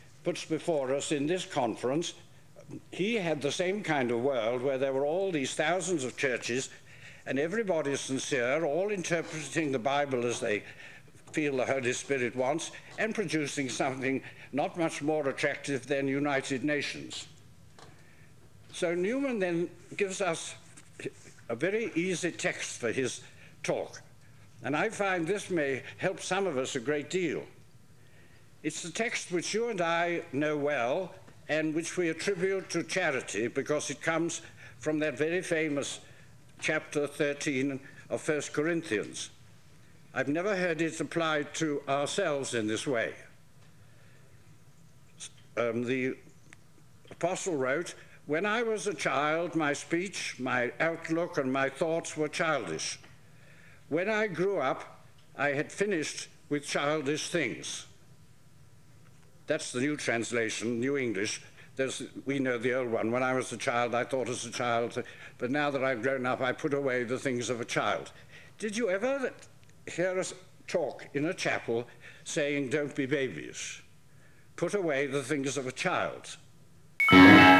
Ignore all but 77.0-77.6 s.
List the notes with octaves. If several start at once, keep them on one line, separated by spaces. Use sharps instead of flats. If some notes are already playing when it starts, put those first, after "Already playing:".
Already playing: C#7
F#2 E6
G#2 G#6
F#2
E7